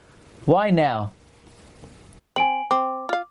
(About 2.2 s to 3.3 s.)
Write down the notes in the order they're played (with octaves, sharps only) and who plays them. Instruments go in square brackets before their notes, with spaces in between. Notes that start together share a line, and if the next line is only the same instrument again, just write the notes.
[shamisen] C4 [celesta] G#5 D7 F#7
[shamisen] C4 [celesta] D6
[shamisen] F4 F5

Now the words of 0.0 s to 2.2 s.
Why now?